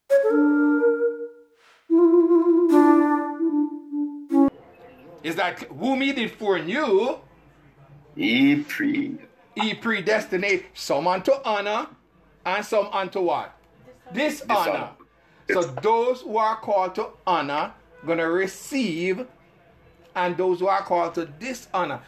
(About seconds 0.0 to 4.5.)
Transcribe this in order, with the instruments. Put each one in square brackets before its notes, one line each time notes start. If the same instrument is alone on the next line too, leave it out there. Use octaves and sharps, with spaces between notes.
[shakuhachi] C#5
A4
[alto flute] D4 [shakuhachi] A#4
[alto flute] E4
F4
E4
F4
E4
F4
E4
F4
E4
F4
E4
[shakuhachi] D4 [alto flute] F4
[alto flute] E4
E4
D4
D4
[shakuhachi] C#4 [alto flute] E4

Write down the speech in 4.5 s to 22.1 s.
Is that whom he did foreknew, he pre he predestinate some unto honor and some unto what? Dishonor. So those who are called to honor gonna receive, and those who are called to dishonor.